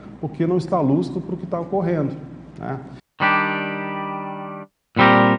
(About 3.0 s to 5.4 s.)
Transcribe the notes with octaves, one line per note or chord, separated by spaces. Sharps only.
D#3 G3 D4 G4
A#2 G3 C4 G4 A#4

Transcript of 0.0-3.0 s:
porque não está lúcido para o que está ocorrendo. Né?